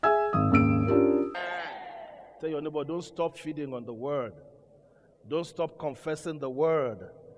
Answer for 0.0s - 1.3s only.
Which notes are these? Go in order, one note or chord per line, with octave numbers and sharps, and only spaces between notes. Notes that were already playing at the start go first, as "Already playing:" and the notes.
G#4 E5 G#5 E6 G#6
G#1 D#6
G#1 D#2 C#3 E6 D7
C#4 D4 F4 G4 A#4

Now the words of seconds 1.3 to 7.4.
Tell your neighbor, don't stop feeding on the word. Don't stop confessing the word.